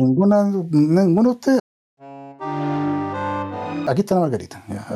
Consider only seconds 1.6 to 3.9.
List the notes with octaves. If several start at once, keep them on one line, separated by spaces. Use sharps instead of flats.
C#3
D3 D4 D#4 F4 G4
G2
D4 C5
A2 E3 B3 D4 D#6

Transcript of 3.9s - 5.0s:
Aquí está la Margarita. Ya.